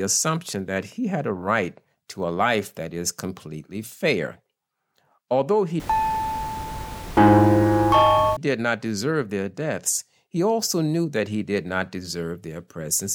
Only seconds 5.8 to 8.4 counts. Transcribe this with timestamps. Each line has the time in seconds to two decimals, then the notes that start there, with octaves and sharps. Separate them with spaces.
5.89 A5
7.17 G#2 E4 F4 C5
7.92 D#5 A5 C#6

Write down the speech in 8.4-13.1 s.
did not deserve their deaths, he also knew that he did not deserve their presence